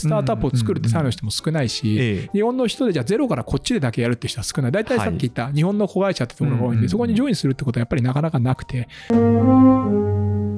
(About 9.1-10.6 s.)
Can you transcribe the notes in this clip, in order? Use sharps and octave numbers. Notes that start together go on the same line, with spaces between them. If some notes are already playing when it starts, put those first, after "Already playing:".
Already playing: G#2 A#3
C4
G2 G#3